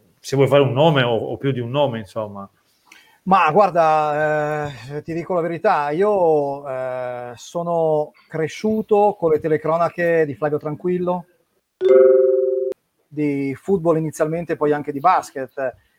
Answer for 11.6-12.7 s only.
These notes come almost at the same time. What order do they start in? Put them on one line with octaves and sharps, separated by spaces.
F#4 G4 C5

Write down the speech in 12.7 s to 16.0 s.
di football inizialmente, poi anche di basket.